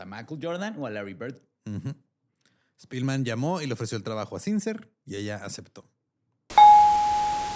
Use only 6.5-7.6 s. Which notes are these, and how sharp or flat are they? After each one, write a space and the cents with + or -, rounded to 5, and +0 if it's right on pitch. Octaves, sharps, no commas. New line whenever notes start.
G#5 +10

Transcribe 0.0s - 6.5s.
¿A Michael Jordan o a Larry Bird? Spielman llamó y le ofreció el trabajo a Sincer y ella aceptó.